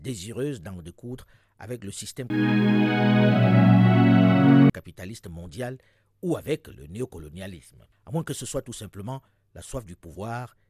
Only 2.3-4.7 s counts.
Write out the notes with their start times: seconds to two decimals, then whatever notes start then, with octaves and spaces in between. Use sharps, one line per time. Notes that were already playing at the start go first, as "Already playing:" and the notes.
Already playing: B2 G#3 D#4 G#5
2.72 F#5
3.25 A#2 F#3 C#4 E5
3.77 F#5
4.29 C#3 F#3 A#3 C#4 F#5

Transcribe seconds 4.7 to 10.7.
capitaliste mondial ou avec le néocolonialisme, à moins que ce soit tout simplement la soif du pouvoir